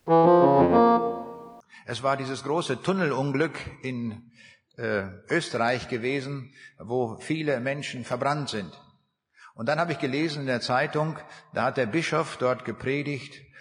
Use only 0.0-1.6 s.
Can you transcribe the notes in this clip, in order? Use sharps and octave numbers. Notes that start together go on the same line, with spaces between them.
E3
F3
C#3
F2
A#3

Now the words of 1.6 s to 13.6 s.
Es war dieses große Tunnelunglück in äh, Österreich gewesen, wo viele Menschen verbrannt sind. Und dann habe ich gelesen in der Zeitung, da hat der Bischof dort gepredigt